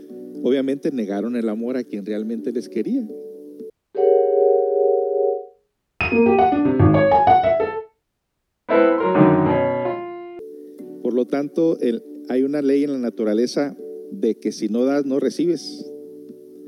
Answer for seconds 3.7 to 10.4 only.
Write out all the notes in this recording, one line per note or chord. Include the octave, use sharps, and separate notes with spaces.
G4 G#4 A#4 C#5 F#5
D#7
A#3
G4
F#5
D4
C3
G#1
C#5
G#5
F#5
E5
A4
B3 C4 E4 A4 B4
F#3 A#4 C6
F#2 D3 D#3 F#3 D#4
B2 C#4
F4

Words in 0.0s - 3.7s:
Obviamente negaron el amor a quien realmente les quería.